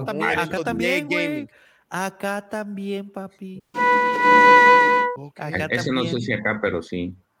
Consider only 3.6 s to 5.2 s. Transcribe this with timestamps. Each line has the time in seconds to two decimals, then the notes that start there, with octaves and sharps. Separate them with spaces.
3.77 B4
4.19 B4